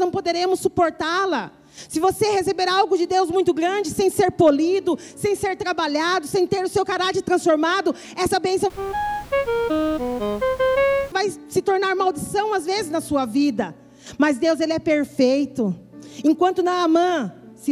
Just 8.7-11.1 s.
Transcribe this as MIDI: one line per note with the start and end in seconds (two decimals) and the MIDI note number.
8.77 8.93 67
8.93 9.18 80
9.32 9.41 73
9.47 9.69 70
9.70 9.98 63
9.99 10.19 59
10.20 10.36 56
10.42 10.53 72
10.59 10.72 72
10.77 11.03 73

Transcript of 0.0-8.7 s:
não poderemos suportá-la. Se você receber algo de Deus muito grande, sem ser polido, sem ser trabalhado, sem ter o seu caráter transformado, essa bênção